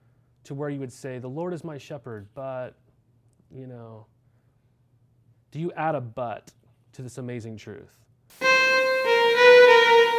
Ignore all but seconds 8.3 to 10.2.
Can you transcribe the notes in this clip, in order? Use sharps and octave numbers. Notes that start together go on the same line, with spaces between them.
C5
A#4
B4
A#4